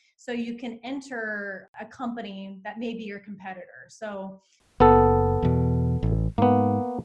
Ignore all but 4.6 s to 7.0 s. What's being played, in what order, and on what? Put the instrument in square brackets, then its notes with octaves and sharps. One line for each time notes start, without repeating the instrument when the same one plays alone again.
[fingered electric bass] F#1 [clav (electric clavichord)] B3 A4
[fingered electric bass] E2 B2
A1
[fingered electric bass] G#2 [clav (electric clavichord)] A#3 B3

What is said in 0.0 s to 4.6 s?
So you can enter a company that may be your competitor. So